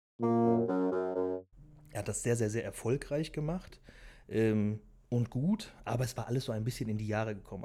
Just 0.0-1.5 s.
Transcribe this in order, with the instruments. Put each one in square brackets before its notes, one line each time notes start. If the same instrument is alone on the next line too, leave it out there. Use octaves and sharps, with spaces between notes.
[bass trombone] A#2 [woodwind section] A#3
[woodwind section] F#2
F#2
F#2
F#2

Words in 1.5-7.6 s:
Er hat das sehr, sehr, sehr erfolgreich gemacht. Ähm, und gut, aber es war alles so ein bisschen in die Jahre gekommen.